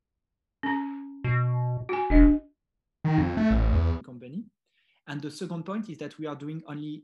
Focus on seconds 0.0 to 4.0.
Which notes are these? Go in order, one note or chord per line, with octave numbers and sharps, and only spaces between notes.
C#4 A#5
B2
F#4 G#5
E1 D4 D#5
D#3
F2
A3
A1
E2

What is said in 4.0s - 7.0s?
company. And the second point is that we are doing only